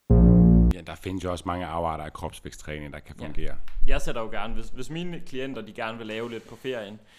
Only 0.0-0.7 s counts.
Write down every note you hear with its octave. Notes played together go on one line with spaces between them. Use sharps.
A#1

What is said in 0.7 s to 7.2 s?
Ja, der findes jo også mange afarter af kropsvæksttræning, der kan Ja. fungere. Jeg sætter jo gerne, hvis, hvis mine klienter de gerne vil lave lidt på ferien,